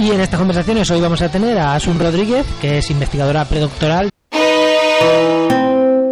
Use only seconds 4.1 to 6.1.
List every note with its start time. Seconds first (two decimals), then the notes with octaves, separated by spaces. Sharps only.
4.33 D#4 B4
5.01 E3
5.50 C4